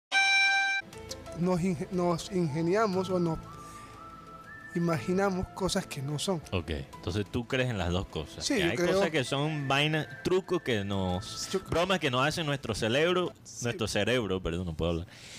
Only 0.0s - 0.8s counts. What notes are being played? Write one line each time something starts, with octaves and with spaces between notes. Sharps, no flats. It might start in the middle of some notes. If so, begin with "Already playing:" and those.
G5